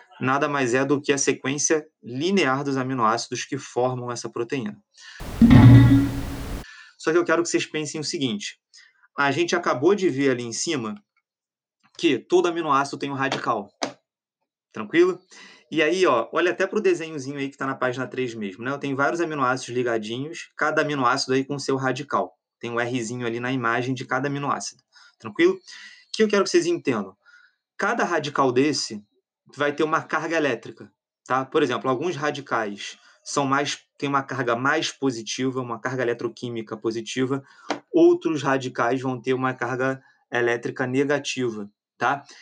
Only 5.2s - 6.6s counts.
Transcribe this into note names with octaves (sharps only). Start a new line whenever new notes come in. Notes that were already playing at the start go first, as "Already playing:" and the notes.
A#3
C2 A#2 C4
C#4
C#4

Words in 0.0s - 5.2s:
nada mais é do que a sequência linear dos aminoácidos que formam essa proteína.